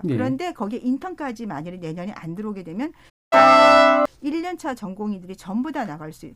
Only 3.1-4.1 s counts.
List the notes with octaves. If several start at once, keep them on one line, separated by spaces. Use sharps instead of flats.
G3 C4 D4 E5